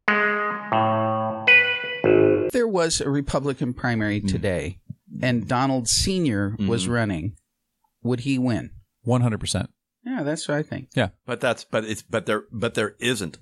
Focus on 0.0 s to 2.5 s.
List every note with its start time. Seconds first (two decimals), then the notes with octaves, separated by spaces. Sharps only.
0.08 G#3
0.72 A2
1.47 B4
2.04 G#1